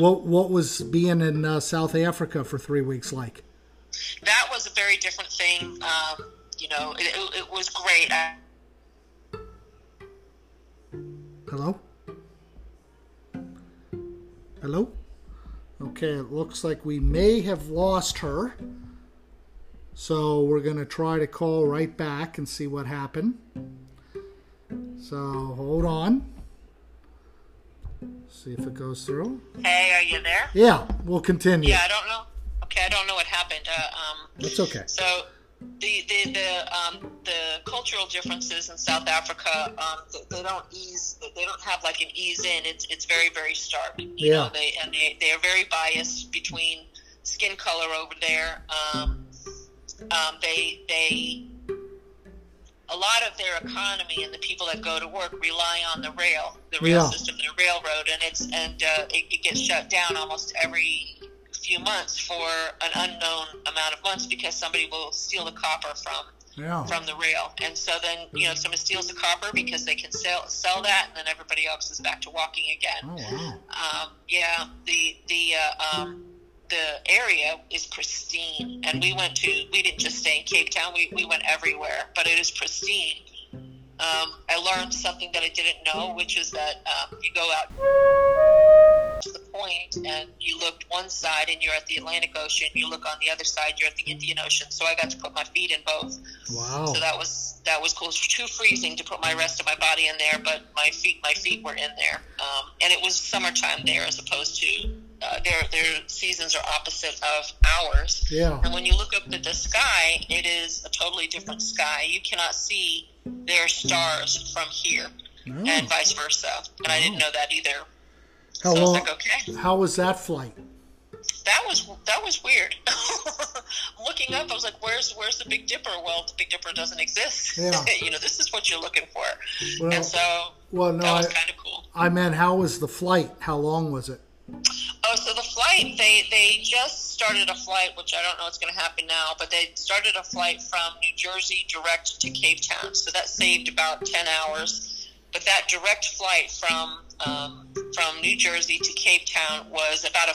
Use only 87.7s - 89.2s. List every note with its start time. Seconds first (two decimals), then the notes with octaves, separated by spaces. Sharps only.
87.80 C#5
88.36 D#5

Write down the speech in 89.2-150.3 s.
to the point and you look one side and you're at the Atlantic Ocean. You look on the other side, you're at the Indian Ocean. So I got to put my feet in both. Wow! So that was that was cool. It was too freezing to put my rest of my body in there, but my feet my feet were in there. Um, and it was summertime there as opposed to uh, their their seasons are opposite of ours. Yeah. And when you look up at the sky, it is a totally different sky. You cannot see their stars from here oh. and vice versa. And oh. I didn't know that either. How so long? Like, okay. How was that flight? That was that was weird. looking up, I was like, "Where's Where's the Big Dipper?" Well, the Big Dipper doesn't exist. Yeah. you know, this is what you're looking for. Well, and so well, no, that was kind of cool. I meant, how was the flight? How long was it? Oh, so the flight they they just started a flight, which I don't know what's going to happen now, but they started a flight from New Jersey direct to Cape Town. So that saved about ten hours but that direct flight from um, from New Jersey to Cape Town was about a